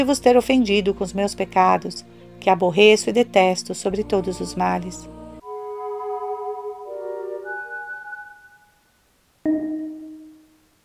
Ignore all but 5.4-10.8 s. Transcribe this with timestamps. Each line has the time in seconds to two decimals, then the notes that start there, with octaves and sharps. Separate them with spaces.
5.41 G#4 F#5 B5
6.86 F#4 G4 A#4 D5
7.44 G#5 F#6
9.46 D#4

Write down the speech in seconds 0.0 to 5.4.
vos ter ofendido com os meus pecados, que aborreço e detesto sobre todos os males.